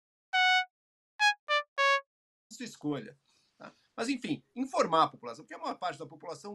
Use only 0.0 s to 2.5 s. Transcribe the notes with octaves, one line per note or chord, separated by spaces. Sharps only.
F#5
G#5
D5
C#5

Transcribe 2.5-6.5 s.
a sua escolha. Tá? Mas, enfim, informar a população, porque a maior parte da população,